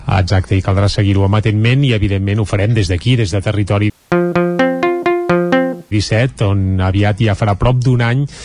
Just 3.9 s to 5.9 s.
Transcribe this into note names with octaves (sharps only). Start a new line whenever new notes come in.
F3
F3
C4
F4
F4
F3
C4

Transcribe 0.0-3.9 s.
Ah, Exacte, i caldrà seguir-ho amatentment i evidentment ho farem des d'aquí, des de Territori